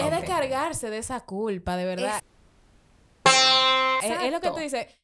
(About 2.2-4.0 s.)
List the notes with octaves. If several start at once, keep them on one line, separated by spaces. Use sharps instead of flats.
C4